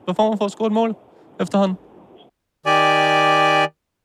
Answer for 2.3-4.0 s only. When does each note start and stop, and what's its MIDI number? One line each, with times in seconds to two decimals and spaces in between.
2.66 3.65 51
2.66 3.65 67
2.66 3.65 74
2.66 3.65 80